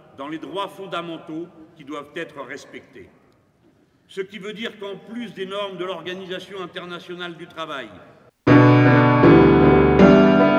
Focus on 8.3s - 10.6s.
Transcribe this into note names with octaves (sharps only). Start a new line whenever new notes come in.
B2 D3 B3 D4
D3 B3 D4
D2 D3 E3 G3 B3
D2 D3 G3 B3
E2 D3 G3 B3 E4
D3 B3 E4